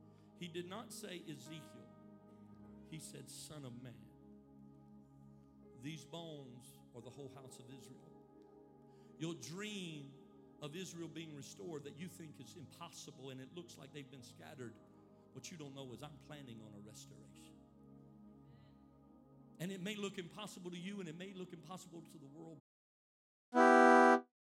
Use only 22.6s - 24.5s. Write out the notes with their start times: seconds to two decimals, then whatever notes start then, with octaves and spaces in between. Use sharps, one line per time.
23.54 B3 E4 G4